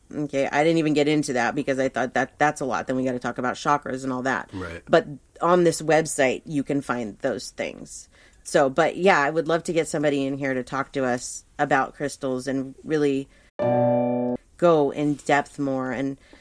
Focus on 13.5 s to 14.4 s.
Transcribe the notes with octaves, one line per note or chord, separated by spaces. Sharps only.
B2 D5 D6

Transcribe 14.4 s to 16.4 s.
go in depth more and